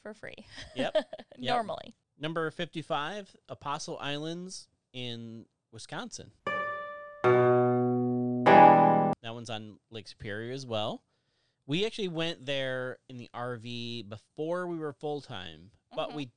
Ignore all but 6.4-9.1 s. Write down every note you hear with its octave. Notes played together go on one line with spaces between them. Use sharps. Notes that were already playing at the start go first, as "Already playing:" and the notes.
D5
B2
E3 G3 G#3 D4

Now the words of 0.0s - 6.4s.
for free. Yep. Yep. Normally. Number 55, Apostle Islands in Wisconsin.